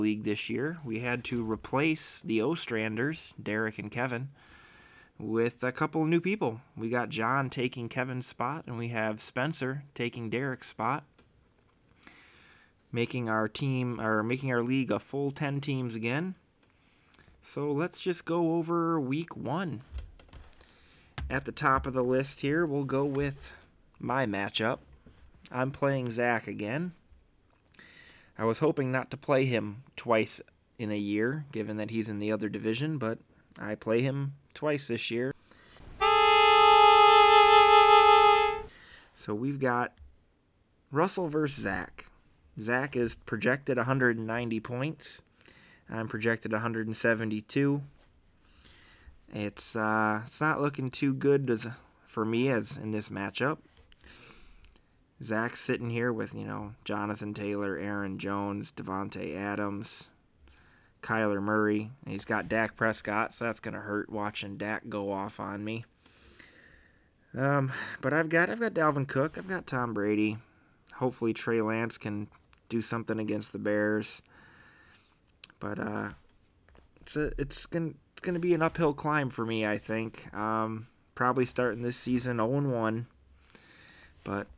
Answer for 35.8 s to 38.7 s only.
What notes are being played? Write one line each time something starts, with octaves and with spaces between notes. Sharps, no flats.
G#4 A4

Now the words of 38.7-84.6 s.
So we've got Russell versus Zach. Zach is projected 190 points. I'm projected 172. It's uh, it's not looking too good as, for me as in this matchup. Zach's sitting here with, you know, Jonathan Taylor, Aaron Jones, Davante Adams, Kyler Murray, and he's got Dak Prescott, so that's gonna hurt watching Dak go off on me. Um, but I've got I've got Dalvin Cook, I've got Tom Brady. Hopefully Trey Lance can do something against the Bears. But uh, it's a it's gonna it's gonna be an uphill climb for me, I think. Um, probably starting this season 0 1 but